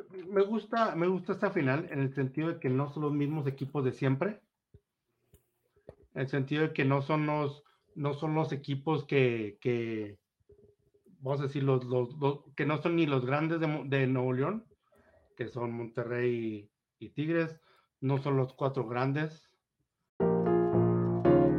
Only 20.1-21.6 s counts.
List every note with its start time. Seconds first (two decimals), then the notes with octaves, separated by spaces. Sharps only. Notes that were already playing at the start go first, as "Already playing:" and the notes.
20.20 A#1 A#2 F3 G4 A#4
20.46 F4 G#4
20.72 A#1 A#2 F3
21.25 D#2 C#3 F3 C#4 F4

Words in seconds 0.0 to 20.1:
me gusta, me gusta esta final en el sentido de que no son los mismos equipos de siempre. En el sentido de que no son los, no son los equipos que, que vamos a decir, los, los, que no son ni los grandes de, Nuevo León, que son Monterrey y, Tigres, no son los cuatro grandes,